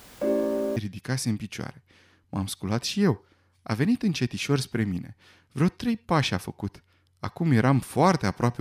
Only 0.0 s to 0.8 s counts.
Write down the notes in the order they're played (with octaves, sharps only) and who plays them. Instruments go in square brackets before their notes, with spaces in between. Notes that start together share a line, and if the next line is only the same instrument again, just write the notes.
[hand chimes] A3 C#4 E4 G4 C5 D5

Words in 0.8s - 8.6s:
ridicase în picioare. M-am sculat și eu. A venit încetișor spre mine. Vreo trei pași a făcut. Acum eram foarte aproape